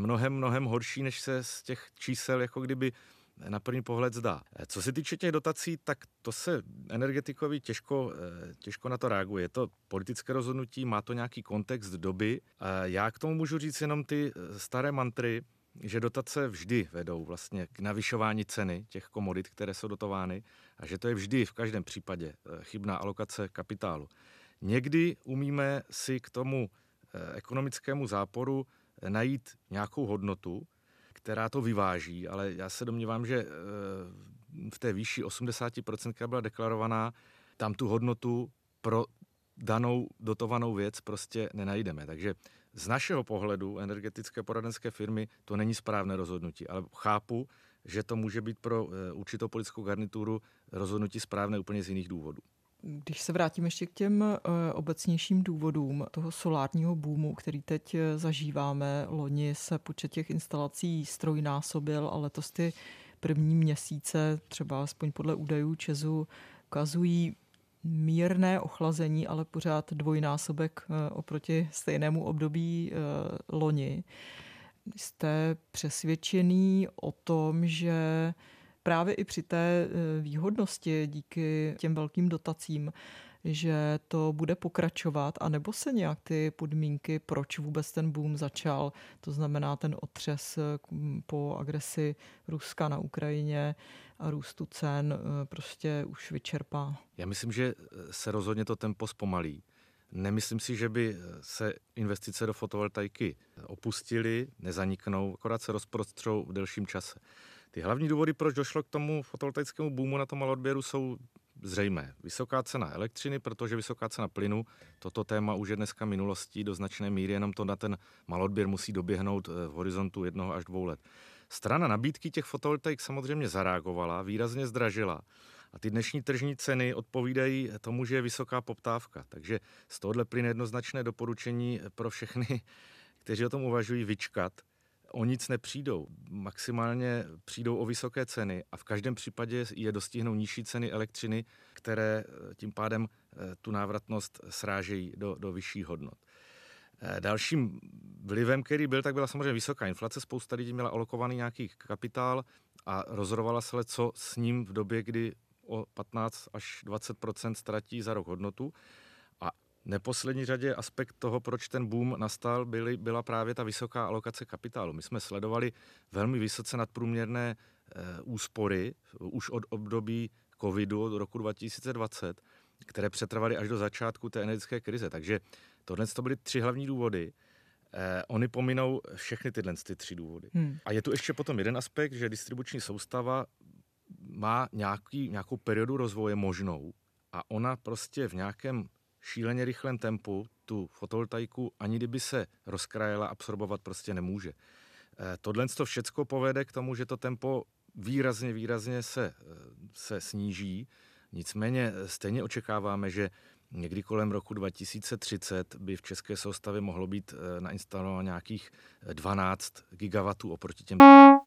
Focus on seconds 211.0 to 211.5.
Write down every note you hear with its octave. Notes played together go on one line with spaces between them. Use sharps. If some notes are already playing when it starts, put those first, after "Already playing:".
Already playing: C#4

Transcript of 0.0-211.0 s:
mnohem, mnohem horší, než se z těch čísel jako kdyby na první pohled zdá. Eh, co se týče těch dotací, tak to se energetikovi těžko, těžko na to reaguje. Je to politické rozhodnutí, má to nějaký kontext doby. Já k tomu můžu říct jenom ty staré mantry, že dotace vždy vedou vlastně k navyšování ceny těch komodit, které jsou dotovány a že to je vždy v každém případě eh, chybná alokace kapitálu. Někdy umíme si k tomu eh, ekonomickému záporu najít nějakou hodnotu, která to vyváží, ale já se domnívám, že v té výši 80%, která byla deklarovaná, tam tu hodnotu pro danou dotovanou věc prostě nenajdeme. Takže z našeho pohledu energetické poradenské firmy to není správné rozhodnutí, ale chápu, že to může být pro eh, určitou politickou garnituru rozhodnutí správné úplně z jiných důvodů. Když se vrátím ještě k těm uh, obecnějším důvodům toho solárního boomu, který teď eh, zažíváme, loni se počet těch instalací strojnásobil, ale letos ty první měsíce, třeba aspoň podle údajů Česu, ukazují mírné ochlazení, ale pořád dvojnásobek eh, oproti stejnému období eh, loni. Jste přesvědčený o tom, že právě i při té eh, výhodnosti díky těm velkým dotacím že to bude pokračovat, anebo se nějak ty podmínky, proč vůbec ten boom začal, to znamená ten otřes eh, po agresi Ruska na Ukrajině a růstu cen eh, prostě už vyčerpá. Já myslím, že se rozhodně to tempo zpomalí. Nemyslím si, že by se investice do fotovoltaiky opustily, nezaniknou, akorát se rozprostřou v delším čase. Ty hlavní důvody, proč došlo k tomu fotovoltaickému boomu na tom malodběru, jsou zřejmé. Vysoká cena elektřiny, protože vysoká cena plynu, toto téma už je dneska minulostí do značné míry, jenom to na ten malodběr musí doběhnout eh, v horizontu jednoho až dvou let. Strana nabídky těch fotovoltaik samozřejmě zareagovala, výrazně zdražila. A ty dnešní tržní ceny odpovídají tomu, že je vysoká poptávka. Takže z tohohle plyne jednoznačné doporučení pro všechny, kteří o tom uvažují, vyčkat– o nic nepřijdou. Maximálně přijdou o vysoké ceny a v každém případě je dostihnou nižší ceny elektřiny, které eh, tím pádem eh, tu návratnost srážejí do, do vyšších hodnot. Eh, dalším vlivem, který byl, tak byla samozřejmě vysoká inflace. Spousta lidí měla alokovaný nějaký kapitál a rozhodovala se, co s ním v době, kdy o 15 až 20 ztratí za rok hodnotu neposlední řadě aspekt toho, proč ten boom nastal, byly, byla právě ta vysoká alokace kapitálu. My jsme sledovali velmi vysoce nadprůměrné e, úspory už od období covidu od roku 2020, které přetrvaly až do začátku té energetické krize. Takže tohle to byly tři hlavní důvody. Eh, oni pominou všechny tyhle ty tři důvody. Hmm. A je tu ještě potom jeden aspekt, že distribuční soustava má nějaký, nějakou periodu rozvoje možnou a ona prostě v nějakém šíleně rychlém tempu tu fotovoltaiku, ani kdyby se rozkrajela, absorbovat prostě nemůže. Eh, tohle to všecko povede k tomu, že to tempo výrazně, výrazně se, eh, se sníží. Nicméně eh, stejně očekáváme, že někdy kolem roku 2030 by v české soustavě mohlo být nainstalováno nějakých 12 gigawatů oproti těm